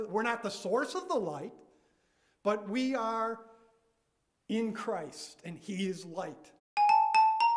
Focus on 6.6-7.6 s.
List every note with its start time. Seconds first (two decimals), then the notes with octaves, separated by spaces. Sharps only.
6.77 G#5
6.89 A5
7.15 A5
7.40 A#5